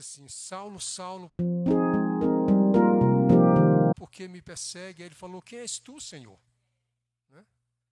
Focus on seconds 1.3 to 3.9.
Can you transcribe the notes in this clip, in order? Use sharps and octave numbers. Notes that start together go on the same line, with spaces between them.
F3
C4 D#4 G#4
G#3
C4 D#4 A#4
G3
A#3 F4 A#4
C3
F3 A#3 D#4 G4
D#3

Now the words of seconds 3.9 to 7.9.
por que me persegue? Aí ele falou: Quem és tu, Senhor? Né?